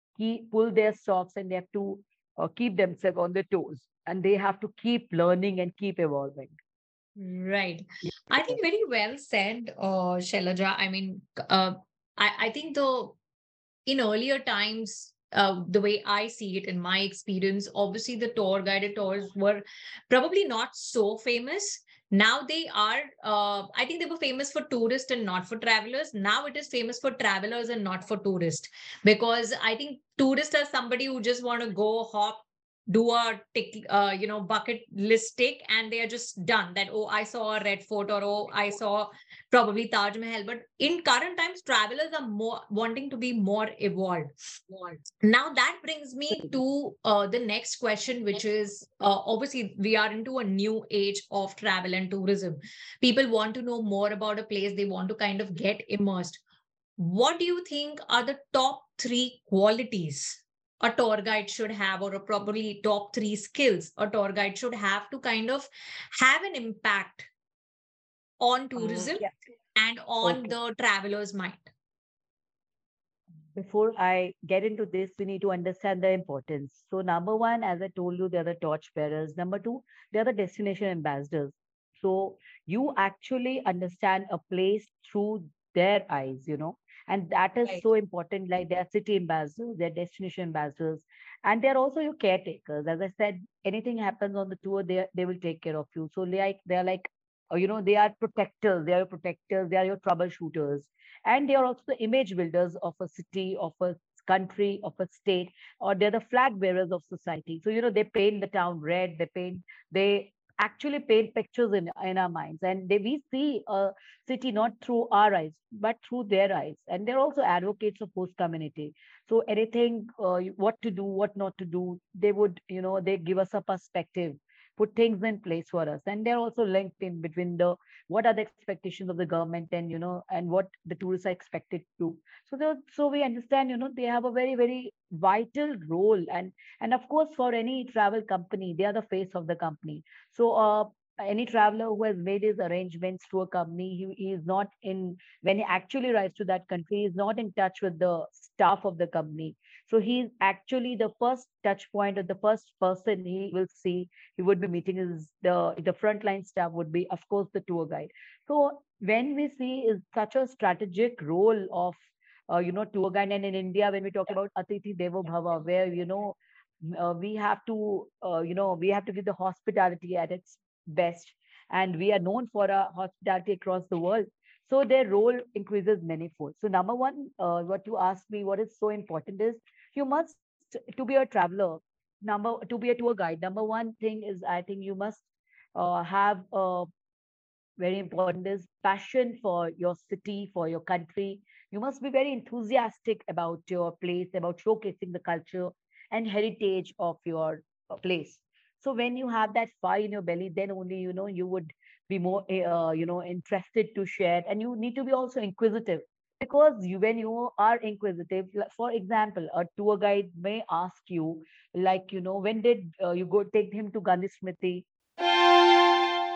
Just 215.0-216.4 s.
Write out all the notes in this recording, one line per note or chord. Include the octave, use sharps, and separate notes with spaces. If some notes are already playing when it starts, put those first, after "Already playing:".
F4 G5 A5 C6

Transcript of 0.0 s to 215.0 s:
keep pull their socks and they have to uh, keep themselves on their toes and they have to keep learning and keep evolving. Right. I think very well said, uh, Shailaja. I mean, uh, I, I think the in earlier times, uh, the way I see it in my experience, obviously the tour guided tours were probably not so famous. Now they are, uh, I think they were famous for tourists and not for travelers. Now it is famous for travelers and not for tourists because I think tourists are somebody who just want to go hop do a tick, uh, you know, bucket list tick, and they are just done. That oh, I saw a red fort, or oh, I saw probably Taj Mahal. But in current times, travelers are more wanting to be more evolved. Now that brings me to uh, the next question, which is uh, obviously we are into a new age of travel and tourism. People want to know more about a place. They want to kind of get immersed. What do you think are the top three qualities a tour guide should have, or a probably top three skills a tour guide should have to kind of have an impact on mm, tourism yeah. and on Okay. the traveler's mind? Before I get into this, we need to understand the importance. So, number one, as I told you, they're the torch bearers. Number two, they're the destination ambassadors. So, you actually understand a place through their eyes, you know, and that is Right. so important. Like they're city ambassadors, they're destination ambassadors, and they're also your caretakers. As I said, anything happens on the tour, they they will take care of you. So, like they're like, uh, you know, they are protectors. They are your protectors. They are your troubleshooters and they are also the image builders of a city of a country of a state or they're the flag bearers of society so you know they paint the town red they paint they actually paint pictures in, in our minds. And they, we see a city not through our eyes but through their eyes. And they're also advocates of host community. So anything uh, what to do what not to do they would you know they give us a perspective put things in place for us. And they're also linked in between the what are the expectations of the government and you know and what the tourists are expected to. So so we understand you know they have a very very vital role. And and of course for any travel company they are the face of the company. So uh any traveler who has made his arrangements to a company he, he is not in when he actually arrives to that country he is not in touch with the staff of the company. So he's actually the first touch point or the first person he will see he would be meeting is the the frontline staff would be of course the tour guide. So when we see is such a strategic role of uh, you know tour guide and in india when we talk about atithi devo bhava where you know uh, we have to uh, you know we have to give the hospitality at its best. And we are known for our hospitality across the world. So their role increases manifold. So number one uh, what you asked me what is so important is you must to be a traveler number to be a tour guide number one thing is i think you must uh, have a very important is passion for your city for your country. You must be very enthusiastic about your place about showcasing the culture and heritage of your place so when you have that fire in your belly then only you know you would be more eh, uh, you know interested to share. And you need to be also inquisitive because you when you are inquisitive like, for example a tour guide may ask you like you know when did uh, you go take him to gandhi smriti